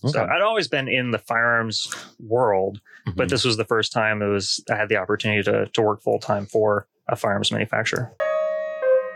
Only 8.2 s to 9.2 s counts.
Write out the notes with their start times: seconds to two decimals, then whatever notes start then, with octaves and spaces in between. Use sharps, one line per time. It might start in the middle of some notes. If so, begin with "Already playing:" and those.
Already playing: C#5 D#5
8.82 C5